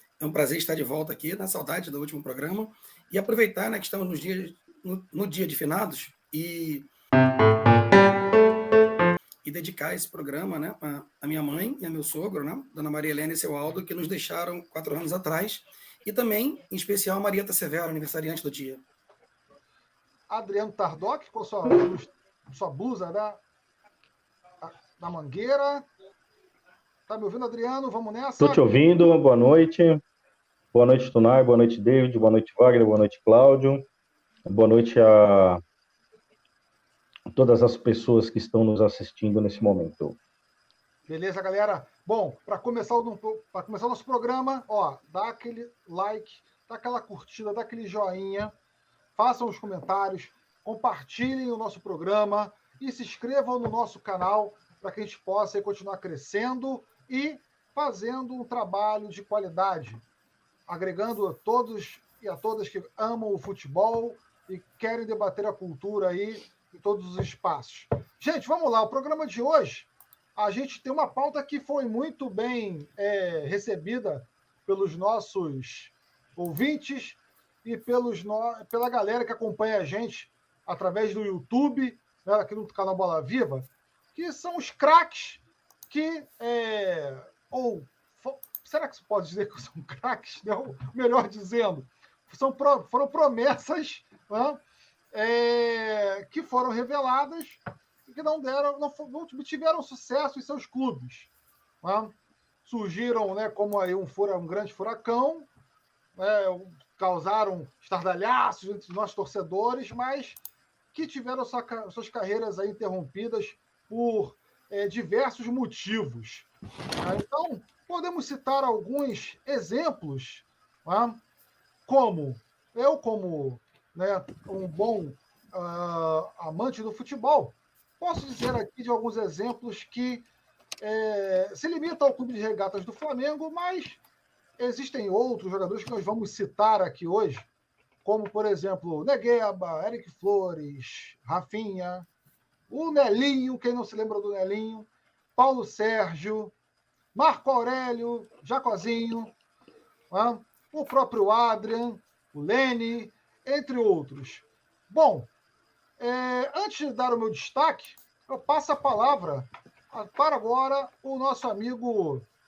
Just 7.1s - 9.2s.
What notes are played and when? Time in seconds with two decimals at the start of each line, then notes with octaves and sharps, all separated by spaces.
7.13 C3
7.39 A2
7.66 A#2
7.92 G3
8.33 A3
8.72 A3
8.99 F3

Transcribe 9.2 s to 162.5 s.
e, dedicar esse programa né, a, a, minha mãe e a meu sogro, né, Dona Maria Helena e seu Aldo, que nos deixaram quatro anos atrás. E também, em especial, Marieta Severo, aniversariante do dia. Adriano Tardoc, com sua, sua blusa né? Na Mangueira. Tá me ouvindo, Adriano? Vamos nessa? Estou te ouvindo, boa noite. Boa noite, Tunai, boa noite, David, boa noite, Wagner, boa noite, Cláudio. Boa noite a todas as pessoas que estão nos assistindo nesse momento. Beleza, galera? Bom, para começar, o, começar o nosso programa, ó, dá aquele like, dá aquela curtida, dá aquele joinha, façam os comentários, compartilhem o nosso programa e se inscrevam no nosso canal para que a gente possa continuar crescendo e fazendo um trabalho de qualidade, agregando a todos e a todas que amam o futebol e querem debater a cultura aí em todos os espaços. Gente, vamos lá. O programa de hoje, a gente tem uma pauta que foi muito bem é, recebida pelos nossos ouvintes e pelos no... pela galera que acompanha a gente através do YouTube, né, aqui no canal Bola Viva que são os craques que. É, ou será que se pode dizer que são craques? Melhor dizendo, são, foram promessas né, é, que foram reveladas e que não deram, não, não tiveram sucesso em seus clubes. Né? Surgiram né, como aí um, um grande furacão, né, causaram estardalhaços entre nós torcedores, mas que tiveram sua, suas carreiras interrompidas por é, diversos motivos. Tá? Então, podemos citar alguns exemplos, tá? como eu, como né, um bom uh, amante do futebol, posso dizer aqui de alguns exemplos que é, se limita ao Clube de Regatas do Flamengo, mas existem outros jogadores que nós vamos citar aqui hoje, como, por exemplo, Negueba, Eric Flores, Rafinha, o Nelinho, quem não se lembra do Nelinho, Paulo Sérgio, Marco Aurélio, Jacozinho, né? o próprio Adrian, o Lene, entre outros. Bom, é, antes de dar o meu destaque, eu passo a palavra para agora o nosso amigo